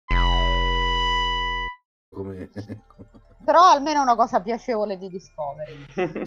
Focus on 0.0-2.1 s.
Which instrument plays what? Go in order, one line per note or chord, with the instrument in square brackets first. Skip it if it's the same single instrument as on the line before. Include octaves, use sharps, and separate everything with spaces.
[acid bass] F1 [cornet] B5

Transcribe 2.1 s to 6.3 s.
Come... Però almeno una cosa piacevole di Discovery.